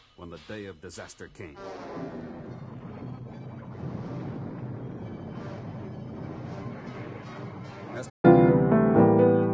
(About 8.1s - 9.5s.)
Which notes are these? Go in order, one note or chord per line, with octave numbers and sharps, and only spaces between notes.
D2 C3 E3 G3 F4
B3
A3
A2 E3 G3 A#3
B3